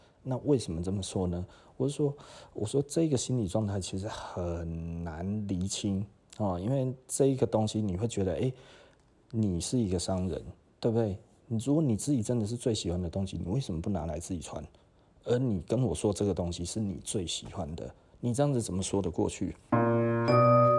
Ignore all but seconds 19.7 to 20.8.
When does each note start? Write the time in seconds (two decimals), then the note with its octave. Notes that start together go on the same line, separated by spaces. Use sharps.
19.72 A#2
20.28 B2 D5 D#6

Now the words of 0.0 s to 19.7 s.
那为什么这么说呢？我是说，我说这个心理状态其实很难厘清。哦，因为这一个东西，你会觉得，哎，你是一个商人，对不对？你如果你自己真的是最喜欢的东西，你为什么不拿来自己穿？而你跟我说这个东西是你最喜欢的，你这样子怎么说得过去？